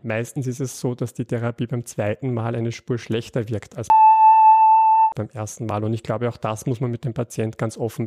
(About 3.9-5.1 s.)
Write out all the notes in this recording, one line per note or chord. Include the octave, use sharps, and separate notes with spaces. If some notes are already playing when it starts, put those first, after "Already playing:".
Already playing: A5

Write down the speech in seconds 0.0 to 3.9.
Meistens ist es so, dass die Therapie beim zweiten Mal eine Spur schlechter wirkt als